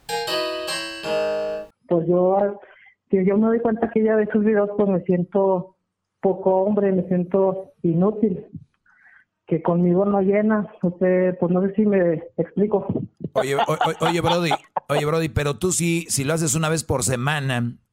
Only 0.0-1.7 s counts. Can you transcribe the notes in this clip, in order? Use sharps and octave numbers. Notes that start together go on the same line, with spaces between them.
A#4 F5 G5 G#5
D#4 E4 F#4 B4 D#5
E4 C#5 G5 A#5 C6
G#2 D#3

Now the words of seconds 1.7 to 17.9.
pues yo que yo me doy cuenta que ella ve esos videos, pues me siento poco hombre, me siento inútil, que conmigo no llena. Usted, pues no sé si me explico. Oye, o- o- oye, Brody, Oye, Brody, pero tú sí, si lo haces una vez por semana,